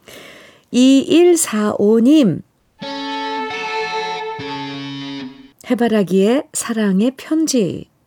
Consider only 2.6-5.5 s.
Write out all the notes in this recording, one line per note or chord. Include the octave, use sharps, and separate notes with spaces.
C#4 A4
F#5 A#5
C#4 G#4